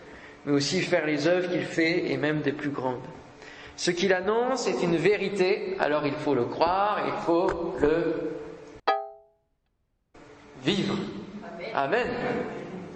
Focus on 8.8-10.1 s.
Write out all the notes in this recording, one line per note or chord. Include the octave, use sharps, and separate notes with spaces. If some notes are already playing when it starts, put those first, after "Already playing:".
G#4 E5 G5